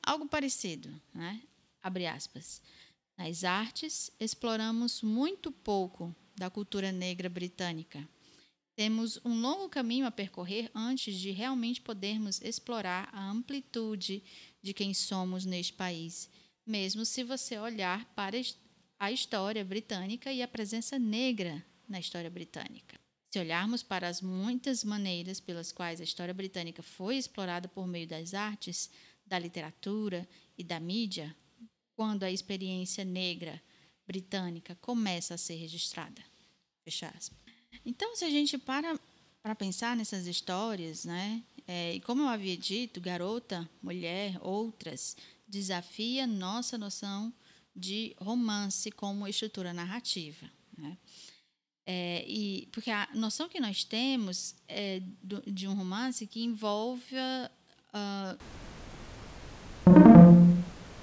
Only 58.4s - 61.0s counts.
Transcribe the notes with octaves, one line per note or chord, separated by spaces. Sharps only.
F#3
D#4
A#3
F3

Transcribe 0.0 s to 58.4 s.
algo parecido, né? abre aspas. Nas artes, exploramos muito pouco da cultura negra britânica. Temos um longo caminho a percorrer antes de realmente podermos explorar a amplitude de quem somos neste país, mesmo se você olhar para a história britânica e a presença negra na história britânica. Se olharmos para as muitas maneiras pelas quais a história britânica foi explorada por meio das artes, da literatura e da mídia, quando a experiência negra britânica começa a ser registrada. Fecha aspas. Então, se a gente para para pensar nessas histórias, né? É, e como eu havia dito, garota, mulher, outras, desafia nossa noção de romance como estrutura narrativa. Né? É, e porque a noção que nós temos é do, de um romance que envolve uh,